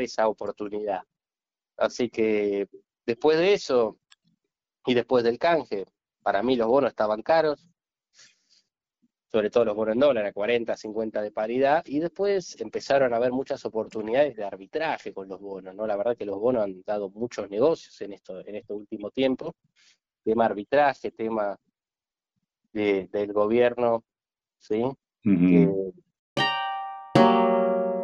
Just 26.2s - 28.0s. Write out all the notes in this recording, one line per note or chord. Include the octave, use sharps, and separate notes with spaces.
D5 G5 A#5
F#3 G3 A#3